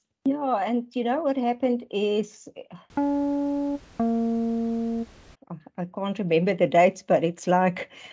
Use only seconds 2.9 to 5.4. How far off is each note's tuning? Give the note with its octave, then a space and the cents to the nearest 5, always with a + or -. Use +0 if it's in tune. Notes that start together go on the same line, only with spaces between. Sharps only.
C#4 +45
A#3 -25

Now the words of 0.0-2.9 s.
yeah and you know what happened is